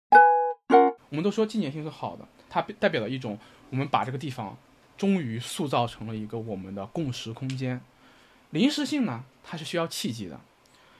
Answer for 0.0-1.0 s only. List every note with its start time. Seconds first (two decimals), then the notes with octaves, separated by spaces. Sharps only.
0.12 B4 G#5
0.70 C#4 F4 A#4 F#5